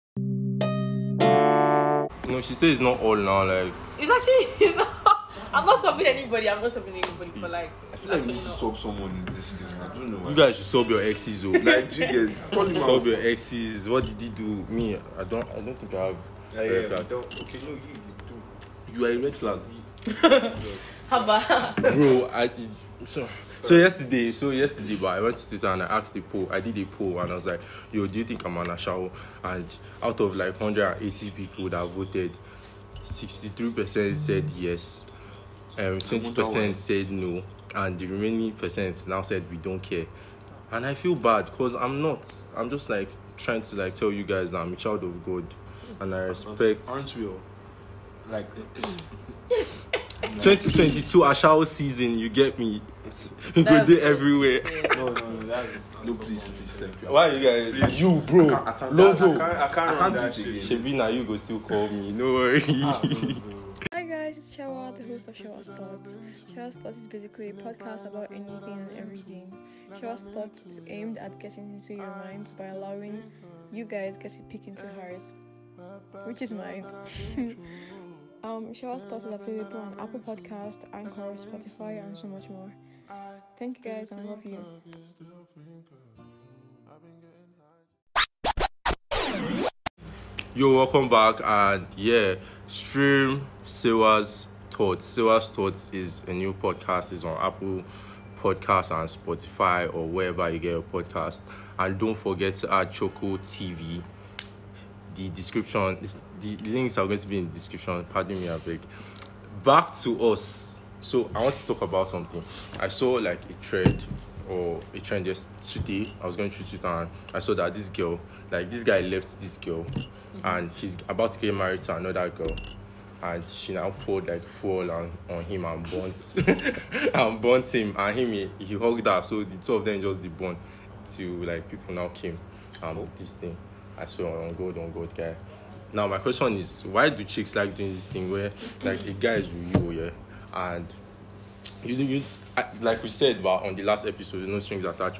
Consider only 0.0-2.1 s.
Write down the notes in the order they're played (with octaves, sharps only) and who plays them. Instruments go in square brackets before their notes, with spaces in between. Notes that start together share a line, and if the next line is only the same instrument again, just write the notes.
[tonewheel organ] C3 G3
[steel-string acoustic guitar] D#5
[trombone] D3 [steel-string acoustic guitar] A3 F4 F#4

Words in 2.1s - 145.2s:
No, she says it's not all now. Like It's actually. It's not, I'm not stopping anybody. I'm not stopping anybody for mm. like. I feel like we need to sub someone in this thing. I don't know. Why. you guys should sub your exes, oh. like you get sub your exes. What did he do? Me, I don't. I don't think I have. Yeah, red yeah, flag. don't. Okay, no, you, you do. You are a red flag. How about? bro i did so so yesterday so yesterday but i went to twitter and i asked the poll i did a poll and i was like yo do you think i'm an ashawo and out of like 180 people that voted 63 percent said yes um 20% said no and the remaining percent now said we don't care and i feel bad because i'm not i'm just like trying to like tell you guys that i'm a child of god and i respect Aren't we all? Like, 2022 ashawo season you get me we go That's- there everywhere no, no, no, that's. No, please, please, thank you. Why you guys? You, bro. can't- I can't- I Lonzo. can't, I can't, I can't do that it shit. again. Shebi, now you go still call me. No worry. Ah, Lonzo. Hi guys, it's Sewa, the host of Sewa's Thoughts. Sewa's Thoughts is basically a podcast about anything and everything. Sewa's Thoughts is aimed at getting into your minds by allowing you guys get to peek into hers, which is mine. um, Sewa's Thoughts is available on Apple Podcast, Anchor, Spotify, and so much more. Thank you guys, and I love you. Yo, welcome back. And yeah, stream Sewa's Thoughts. Sewa's Thoughts is a new podcast. is on Apple Podcasts and Spotify or wherever you get your podcast. And don't forget to add Choco TV. The description, the links are going to be in the description. Pardon me, I beg. Back to us. So I want to talk about something. I saw like a thread or a trend yesterday. I was going through Twitter and I saw that this girl, like this guy left this girl and he's about to get married to another girl. And she now poured like fuel on, on him and burnt and burnt him and him he, he hugged her. So the two of them just the bond till like people now came um this thing. I saw on God on God guy. Now my question is why do chicks like doing this thing where like a guy is with you, yeah, and you do you like we said but on the last episode, no strings attached.